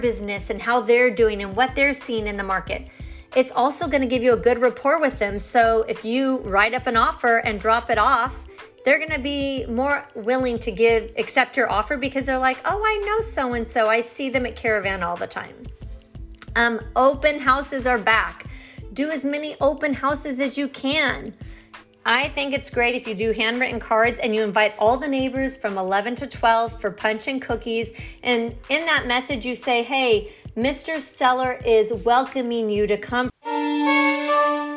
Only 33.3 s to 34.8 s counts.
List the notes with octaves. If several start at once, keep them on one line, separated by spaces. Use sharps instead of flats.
D4 A#4
C#5
D5